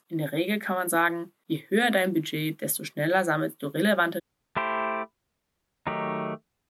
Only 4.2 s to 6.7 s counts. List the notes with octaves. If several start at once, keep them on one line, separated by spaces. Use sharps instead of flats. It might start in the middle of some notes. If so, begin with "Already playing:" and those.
A3 E4 G4 C5
D#3 F#3 A3 D#4 G4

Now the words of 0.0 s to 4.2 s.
In der Regel kann man sagen, je höher dein Budget, desto schneller sammelst du relevante